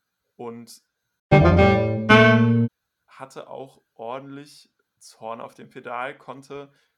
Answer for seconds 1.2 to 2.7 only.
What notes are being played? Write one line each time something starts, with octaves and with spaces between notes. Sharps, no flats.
D3 G3
E2
F3
F2
A2 G3
A#2 A3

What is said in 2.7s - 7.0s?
hatte auch ordentlich Zorn auf dem Pedal, konnte